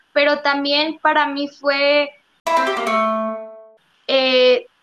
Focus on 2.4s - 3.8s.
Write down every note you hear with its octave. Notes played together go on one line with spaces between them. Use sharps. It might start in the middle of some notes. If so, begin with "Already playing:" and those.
E4
C4
G4
A#3
A3